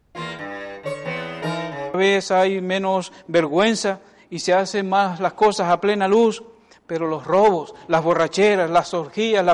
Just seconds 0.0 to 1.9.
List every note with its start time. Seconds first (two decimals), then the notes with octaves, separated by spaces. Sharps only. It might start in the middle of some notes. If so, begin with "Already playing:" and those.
0.15 E2 A#3 F4
0.39 G2
0.83 D3 C#5
1.05 E2 B3 C4
1.42 E3 D#4 A#4
1.72 C#3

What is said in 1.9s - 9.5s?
vez hay menos vergüenza y se hacen más las cosas a plena luz, pero los robos, las borracheras, las orgías, la